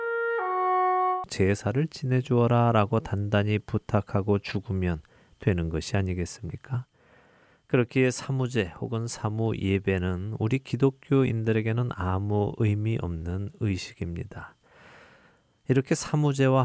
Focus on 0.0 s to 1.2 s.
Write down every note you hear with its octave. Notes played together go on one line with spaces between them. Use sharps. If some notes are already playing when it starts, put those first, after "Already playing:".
Already playing: A#4
F#4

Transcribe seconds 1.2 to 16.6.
제사를 지내 주어라 라고 단단히 부탁하고 죽으면 되는 것이 아니겠습니까? 그렇기에 사무제 혹은 사무 예배는 우리 기독교인들에게는 아무 의미 없는 의식입니다. 이렇게 사무제와